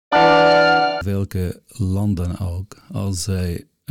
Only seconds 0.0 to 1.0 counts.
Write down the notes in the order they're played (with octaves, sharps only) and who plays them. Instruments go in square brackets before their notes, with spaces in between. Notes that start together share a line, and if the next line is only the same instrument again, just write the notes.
[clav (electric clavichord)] E3 D4 [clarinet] D5 [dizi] F#5 [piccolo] F6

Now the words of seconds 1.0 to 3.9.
welke landen ook, als zij